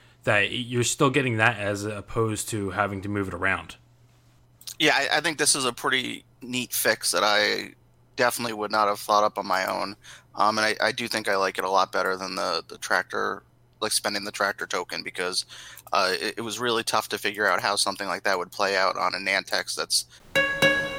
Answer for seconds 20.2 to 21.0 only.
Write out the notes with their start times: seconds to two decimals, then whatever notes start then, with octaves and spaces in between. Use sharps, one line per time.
20.35 C#5
20.62 C#5